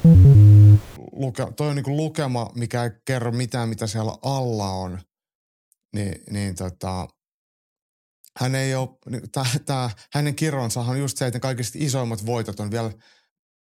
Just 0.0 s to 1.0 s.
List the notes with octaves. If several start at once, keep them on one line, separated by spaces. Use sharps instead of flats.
E3
F#2
C#3
G#2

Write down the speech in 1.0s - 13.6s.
luke, toi on niinku lukema, mikä ei kerro mitään, mitä siellä alla on, niin, niin tota, hän ei ole, tää, tää, hänen kirronsa on just se, että ne kaikista isoimmat voitot on vielä